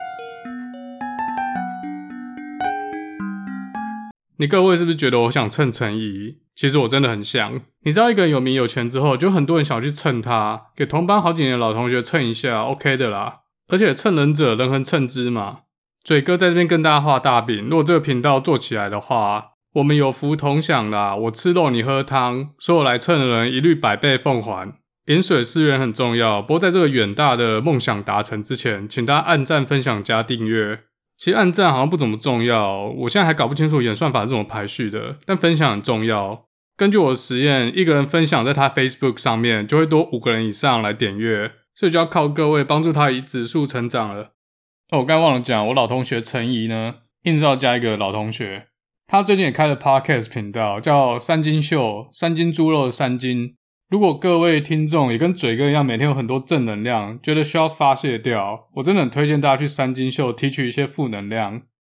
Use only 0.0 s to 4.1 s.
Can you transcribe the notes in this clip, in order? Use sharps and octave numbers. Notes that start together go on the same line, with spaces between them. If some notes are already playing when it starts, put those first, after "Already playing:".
Already playing: F5 F#5
A#4
B3
C#5
B3 G#5
A5
B3
G5
F#3 F#5
D4
B3
D4
F#5
G#4 G5
D#4
G3
C4
A3 G#5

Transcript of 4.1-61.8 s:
你各位是不是觉得我想蹭陈怡？其实我真的很想。你知道一个人有名有钱之后，就很多人想去蹭他，给同班好几年的老同学蹭一下，OK 的啦。而且蹭人者人恒蹭之嘛，嘴哥在这边跟大家画大饼，如果这个频道做起来的话，我们有福同享啦！我吃肉，你喝汤，所有来蹭的人一律百倍奉还。饮水思源很重要，不过在这个远大的梦想达成之前，请大家按赞、分享、加订阅。其实按赞好像不怎么重要，我现在还搞不清楚演算法是怎么排序的，但分享很重要。根据我的实验，一个人分享在他 Facebook 上面，就会多五个人以上来点阅，所以就要靠各位帮助他以指数成长了。哦，我刚忘了讲，我老同学陈怡呢，硬是要加一个老同学，他最近也开了 Podcast 频道，叫三金秀，三斤猪肉三金。如果各位听众也跟嘴哥一样，每天有很多正能量，觉得需要发泄掉，我真的很推荐大家去三金秀提取一些负能量。